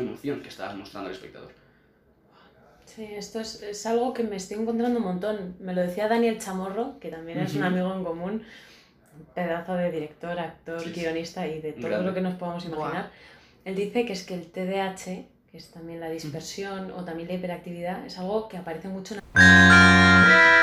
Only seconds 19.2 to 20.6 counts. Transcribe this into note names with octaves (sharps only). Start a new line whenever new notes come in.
F#2 F4 G6 G#6 A#6
F6 A6 D7
E4 B4